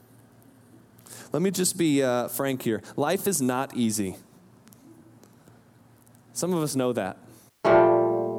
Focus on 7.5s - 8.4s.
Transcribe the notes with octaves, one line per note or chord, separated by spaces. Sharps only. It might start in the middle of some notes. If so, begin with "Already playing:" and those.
A#2 F3 G3 A3